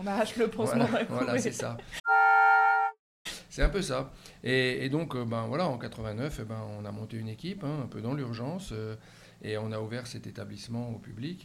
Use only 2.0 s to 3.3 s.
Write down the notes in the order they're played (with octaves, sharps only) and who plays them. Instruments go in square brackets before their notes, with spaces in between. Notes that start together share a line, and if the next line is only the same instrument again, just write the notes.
[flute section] A4 G5 A#5 F6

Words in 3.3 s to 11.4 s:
C'est un peu ça. Et, donc, euh, ben voilà, en 89, eh ben, on a monté une équipe, hein, un peu dans l'urgence, euh, et on a ouvert cet établissement au public.